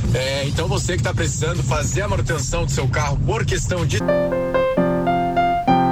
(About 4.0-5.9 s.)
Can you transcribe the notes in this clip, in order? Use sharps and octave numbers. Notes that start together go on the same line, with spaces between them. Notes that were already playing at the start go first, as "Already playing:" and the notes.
Already playing: C3 F3
D5
C5
C5
C3 F3 D5
F5
F5
C3 F3 G5